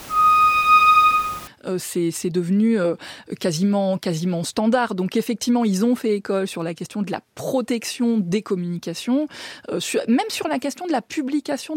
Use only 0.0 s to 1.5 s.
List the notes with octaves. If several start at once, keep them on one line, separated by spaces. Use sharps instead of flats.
D#6